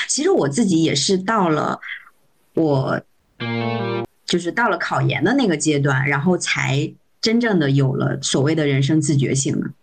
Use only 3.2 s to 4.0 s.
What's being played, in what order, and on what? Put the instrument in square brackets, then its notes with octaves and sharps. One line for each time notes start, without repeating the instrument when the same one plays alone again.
[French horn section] A#2 [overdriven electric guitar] A#3
[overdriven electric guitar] A3
G3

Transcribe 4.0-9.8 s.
就是到了考研的那个阶段，然后才真正的有了所谓的人生自觉性的。